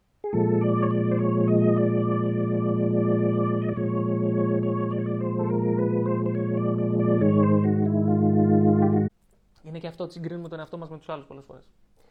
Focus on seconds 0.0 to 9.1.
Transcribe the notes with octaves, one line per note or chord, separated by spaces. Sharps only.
G#4
A#2 F3 G#3 A4
D5
C#5
D5
C5
C#5
D#5
D5
D#5
D5
A#2 F3 G#3 C#5
C#5
D5
C#5
D5
C5
A4
A#4
B4
C5
C5
C#5
D5
D5
D5
G#2 D#3 G#3 C#5
C5
F#4
E4
F4
G4
F#4